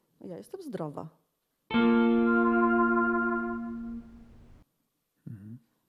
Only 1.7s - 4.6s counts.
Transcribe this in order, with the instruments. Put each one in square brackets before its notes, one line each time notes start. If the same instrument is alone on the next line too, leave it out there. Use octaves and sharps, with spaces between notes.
[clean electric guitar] A#3 A4 [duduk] F4